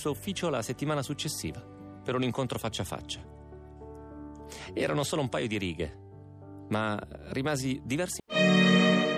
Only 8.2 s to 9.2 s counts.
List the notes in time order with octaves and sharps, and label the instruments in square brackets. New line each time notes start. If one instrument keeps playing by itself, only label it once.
[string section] D3 F#3 A#3 D#5